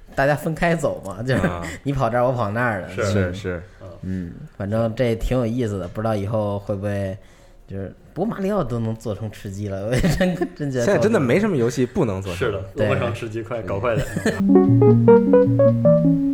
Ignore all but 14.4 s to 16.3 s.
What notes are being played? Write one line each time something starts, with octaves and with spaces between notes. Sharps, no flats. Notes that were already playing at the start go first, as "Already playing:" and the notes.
Already playing: G3
C#4
F#4
A#2
G#4
A#3
G3 A#4
C#4
B4
A#2
C#5
A#3
E3 D5
C#4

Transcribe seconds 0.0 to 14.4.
大家分开走嘛，就是啊你跑这儿我跑那儿的。是是是，嗯，反正这挺有意思的，不知道以后会不会就是，不过马里奥都能做成吃鸡了，我也真 真觉得现在真的没什么游戏不能做成是的，做不成吃鸡快，搞快点。